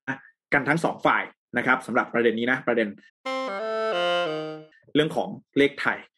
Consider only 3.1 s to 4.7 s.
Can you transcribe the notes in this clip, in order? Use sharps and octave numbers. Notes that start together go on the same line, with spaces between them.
C4
G3
A3
F3
D#3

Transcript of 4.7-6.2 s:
เรื่องของเลขไทย